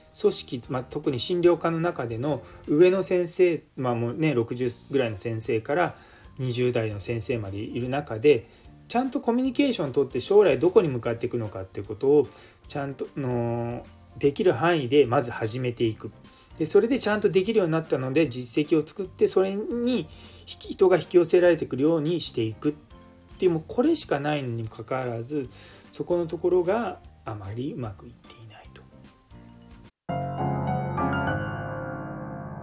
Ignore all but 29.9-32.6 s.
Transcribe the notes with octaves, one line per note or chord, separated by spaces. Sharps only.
F#1 F5
F2 C#3 G#3 F#5
F#1 F#5
F2 C#3 G#3 D6
F6
G#1 F#6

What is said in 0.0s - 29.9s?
組織、まあ、特に診療科の中での上の先生、まあもうね、60ぐらいの先生から 20代の先生までいる中で ちゃんとコミュニケーションをとって将来どこに向かっていくのかっていうことをちゃんとのできる範囲でまず始めていく。でそれでちゃんとできるようになったので実績を作ってそれに人が引き寄せられてくるようにしていくっていうもうこれしかないのにもかかわらずそこのところがあまりうまくいっていないと。